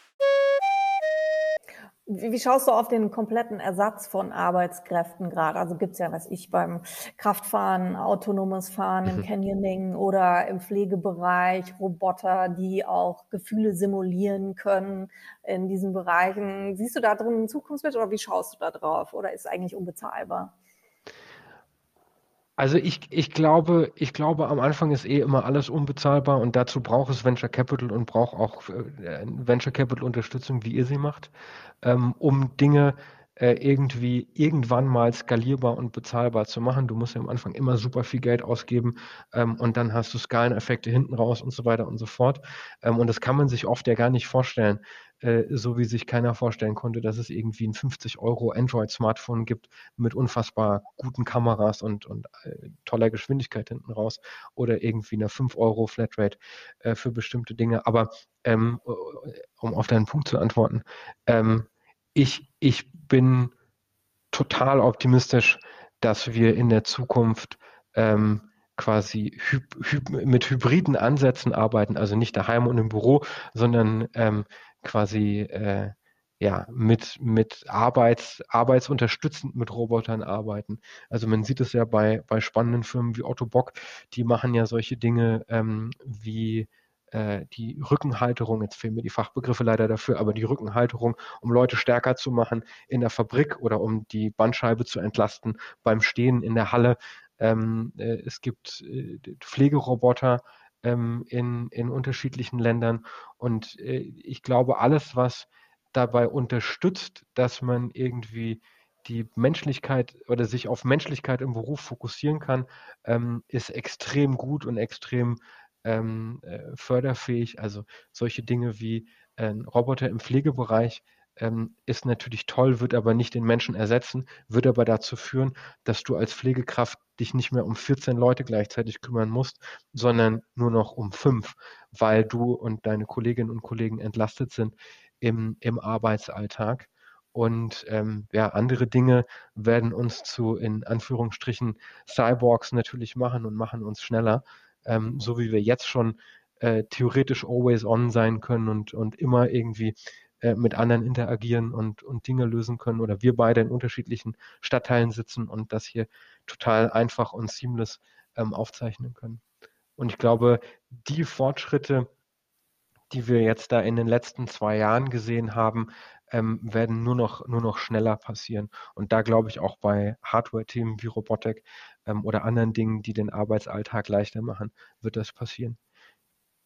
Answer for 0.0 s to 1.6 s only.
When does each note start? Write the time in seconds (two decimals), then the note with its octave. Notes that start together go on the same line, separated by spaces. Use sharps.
0.20 C#5
0.61 G5
1.01 D#5